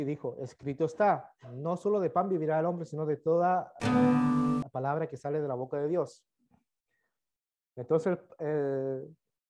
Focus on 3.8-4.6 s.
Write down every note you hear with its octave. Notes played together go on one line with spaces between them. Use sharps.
D#2 D3 B3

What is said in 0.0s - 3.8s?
dijo, escrito está, no solo de pan vivirá el hombre, sino de toda